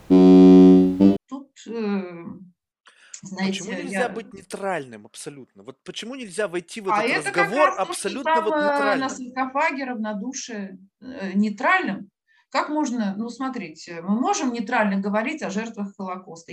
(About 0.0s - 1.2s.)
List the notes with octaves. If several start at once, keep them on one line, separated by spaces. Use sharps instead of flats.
F#2
G2